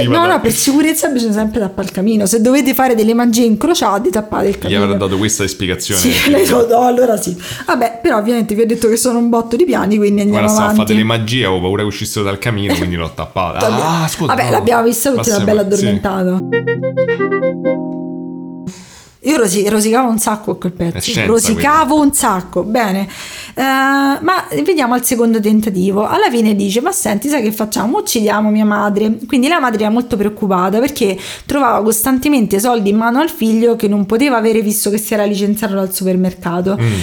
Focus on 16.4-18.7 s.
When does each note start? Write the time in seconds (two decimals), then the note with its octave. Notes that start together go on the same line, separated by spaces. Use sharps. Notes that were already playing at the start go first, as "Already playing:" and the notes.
Already playing: C3 F3 C4 F4
16.52 C3 A#4
16.67 A#4
16.74 F3 C4 F4
16.83 C5
16.97 F3 C5
17.08 A#4
17.19 C4 G4
17.23 D#4
17.31 G4
17.42 F3 C5
17.64 C4 D#4 C5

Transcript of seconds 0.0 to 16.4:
No, da- no, per sicurezza bisogna sempre tappare il camino. Se dovete fare delle magie incrociate, tappate il Gli camino. avrà dato questa spiegazione. Sì, le dico, no, allora sì. Vabbè, però ovviamente vi ho detto che sono un botto di piani, quindi andiamo Guarda, avanti. fare delle magie, avevo paura che uscissero dal camino, quindi l'ho tappata. Ah, scusa. Vabbè, l'abbiamo vista tutti Ma la bella sì.